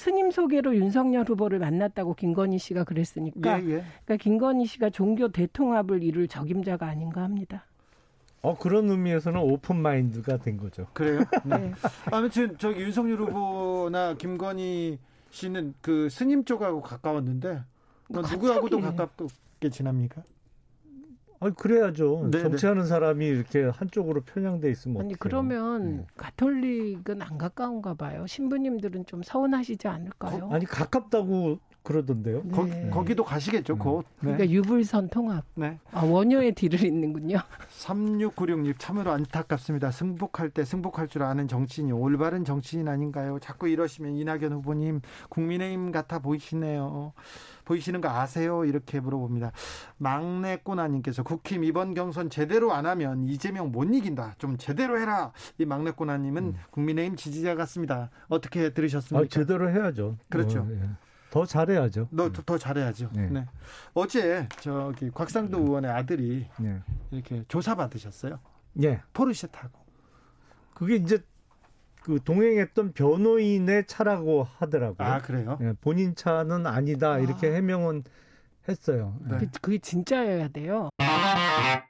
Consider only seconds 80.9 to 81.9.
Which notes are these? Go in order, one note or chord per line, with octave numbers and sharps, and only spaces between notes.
C#3
D#3
F3
G3
F3
D#3
A#2
C3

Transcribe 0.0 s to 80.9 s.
스님 소개로 윤석열 후보를 만났다고 김건희 씨가 그랬으니까 예, 예. 그러니까 김건희 씨가 종교 대통합을 이룰 적임자가 아닌가 합니다. 어 그런 의미에서는 open mind가 된 거죠. 그래요? 네. 아무튼 저기 윤석열 후보나 김건희 씨는 그 스님 쪽하고 가까웠는데 누구하고도 가깝게 지납니까? 아니 그래야죠. 네네. 정치하는 사람이 이렇게 한쪽으로 편향돼 있으면 아니 어떡해요. 그러면 네. 가톨릭은 안 가까운가 봐요. 신부님들은 좀 서운하시지 않을까요? 거, 아니 가깝다고 그러던데요. 네. 거, 기도 가시겠죠, 음. 곧. 네. 그러니까 유불선 통합. 네. 아, 원효의 뒤를 잇는군요. 3696님 참으로 안타깝습니다. 승복할 때 승복할 줄 아는 정치인이 올바른 정치인 아닌가요? 자꾸 이러시면 이낙연 후보님 국민의힘 같아 보이시네요. 보이시는 거 아세요? 이렇게 물어봅니다. 막내 꼬나님께서 국힘 이번 경선 제대로 안 하면 이재명 못 이긴다. 좀 제대로 해라. 이 막내 꼬나님은 음. 국민의힘 지지자 같습니다. 어떻게 들으셨습니까? 아, 제대로 해야죠. 그렇죠. 어, 예. 더 잘해야죠. 너, 더, 더 잘해야죠. 네. 네. 어제 저기 곽상도 네. 의원의 아들이 네. 이렇게 조사 받으셨어요. 네. 포르쉐 타고. 그게 이제 그 동행했던 변호인의 차라고 하더라고요. 아 그래요? 네, 본인 차는 아니다 이렇게 아. 해명은 했어요. 네. 그, 그게 진짜여야 돼요.